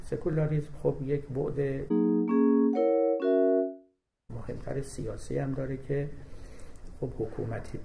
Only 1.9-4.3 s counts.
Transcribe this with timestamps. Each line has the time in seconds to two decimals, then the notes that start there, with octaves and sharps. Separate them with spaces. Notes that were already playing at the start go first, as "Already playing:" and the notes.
Already playing: F#3 A#3 D#4 G#4
2.28 A#3 C#4 G#4
2.73 E4 A#4 C#5 F#5
3.20 C#4 F#4 A#4 E5